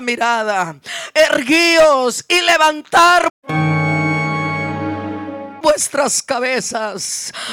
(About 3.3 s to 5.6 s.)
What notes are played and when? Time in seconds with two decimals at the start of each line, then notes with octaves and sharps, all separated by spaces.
3.49 G2 D#3 A3 C#4 D#4 C#6